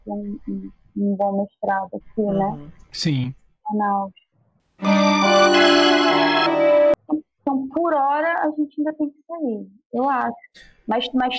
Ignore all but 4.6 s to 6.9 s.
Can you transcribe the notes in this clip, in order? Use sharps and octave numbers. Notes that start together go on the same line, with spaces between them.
G3 D4 D#4 D#5 D6
G3 D4 F4 F#4 F#6
E5 G#5 C6
D#3 D4 F#4
D4 E4 D#5